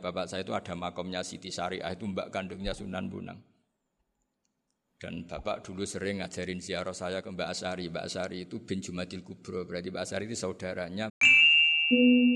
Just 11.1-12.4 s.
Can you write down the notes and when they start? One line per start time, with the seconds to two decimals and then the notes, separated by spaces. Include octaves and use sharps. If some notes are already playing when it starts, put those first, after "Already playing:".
11.21 D7 E7 F7
11.91 B3